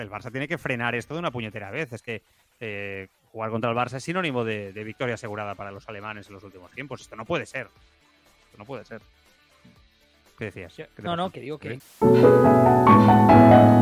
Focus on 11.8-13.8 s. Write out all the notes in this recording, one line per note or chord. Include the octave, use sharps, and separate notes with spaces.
B2 F#3 A3 A4
G#4 B4
B2 F#3 A3 E5 G#5
F#5 A5
A2 G#3 B3 A5 C#6
F#5 A5
A2 G#3 B3 E5 G#5
D#5 F#5